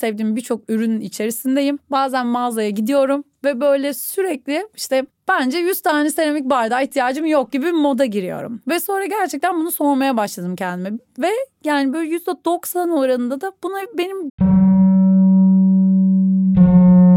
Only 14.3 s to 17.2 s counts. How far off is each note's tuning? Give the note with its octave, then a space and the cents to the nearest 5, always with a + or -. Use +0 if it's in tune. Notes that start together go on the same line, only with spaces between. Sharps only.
F#3 +45
F#3 -40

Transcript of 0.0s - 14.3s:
sevdiğim birçok ürünün içerisindeyim. Bazen mağazaya gidiyorum ve böyle sürekli işte bence 100 tane seramik bardağa ihtiyacım yok gibi bir moda giriyorum. Ve sonra gerçekten bunu sormaya başladım kendime. Ve yani böyle %90 oranında da buna benim